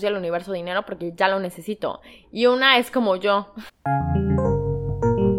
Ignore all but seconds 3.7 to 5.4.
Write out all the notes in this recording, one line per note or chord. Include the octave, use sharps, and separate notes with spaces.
C#3 F5 G#5
E2
G3
C#3
C5
G1 A#4
G1
G1
G1
A#2 A#4
G3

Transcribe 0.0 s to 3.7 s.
y al universo dinero porque ya lo necesito. Y una es como yo,